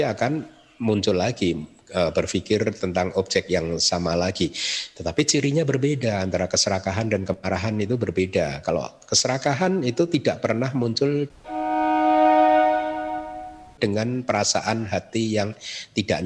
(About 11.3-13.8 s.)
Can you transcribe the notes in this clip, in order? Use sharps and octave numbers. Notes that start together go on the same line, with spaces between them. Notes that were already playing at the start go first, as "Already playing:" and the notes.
D#4 F#5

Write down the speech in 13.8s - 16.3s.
dengan perasaan hati yang tidak